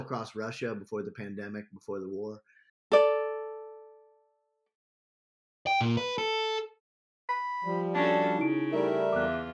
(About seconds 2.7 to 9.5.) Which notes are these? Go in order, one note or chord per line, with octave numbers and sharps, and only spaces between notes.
A4 D5
G5
A#2
B4
A4
B5
F3 G3
C#4 D4 F#4 A4
C#3 D#4 E4 D7
G3 A3 A#4 E5
E2 F4 D6 F#6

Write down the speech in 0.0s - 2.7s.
across Russia before the pandemic, before the war,